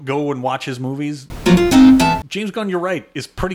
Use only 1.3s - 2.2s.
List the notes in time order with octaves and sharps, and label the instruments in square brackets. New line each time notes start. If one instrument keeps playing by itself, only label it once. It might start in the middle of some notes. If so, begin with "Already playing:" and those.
[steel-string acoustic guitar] D#3 F3 F#3 A#3 F4 A#4
F4
B3 C4 D#4 F5
E2 B3 E5 A5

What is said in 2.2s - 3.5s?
James Gunn, you're right, is pretty